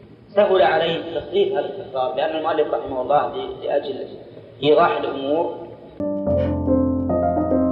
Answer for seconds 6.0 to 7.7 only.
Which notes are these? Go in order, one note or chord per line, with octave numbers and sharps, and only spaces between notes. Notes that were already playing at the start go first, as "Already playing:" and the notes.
Already playing: G2 F3 D4 D5
F1 D5
C5
D4 D5
D3 C4 C5
F3 D#5
F5
D#4 D#5
C4 C5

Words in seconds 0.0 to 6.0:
سهل عليه تصريف هذا التكرار لأن المؤلف رحمه الله لأجل إيضاح الأمور